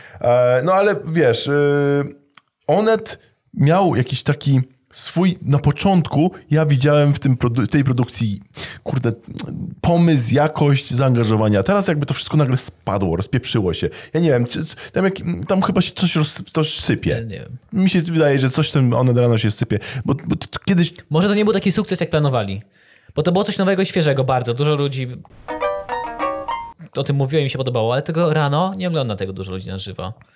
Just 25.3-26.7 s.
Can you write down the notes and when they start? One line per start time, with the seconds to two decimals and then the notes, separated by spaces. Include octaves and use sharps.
25.48 B3 D#4
25.61 B4 D5 G5
25.89 B3 A#5
26.04 A#3 D#4
26.19 D#4 F#4 G4 C#5
26.48 A#5 C6